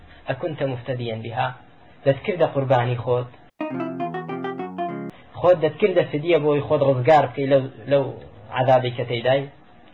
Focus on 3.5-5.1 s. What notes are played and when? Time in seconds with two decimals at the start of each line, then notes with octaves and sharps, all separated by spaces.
3.61 D#4
3.70 C3 F3
3.80 E4
4.00 E2 F4
4.14 F#4
4.29 C3 G4
4.32 F3
4.44 G4
4.58 F#2 F#4
4.78 F4
4.89 C#3 F3 G#3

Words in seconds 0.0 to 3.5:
أكنت مفتديا بها. قرباني خود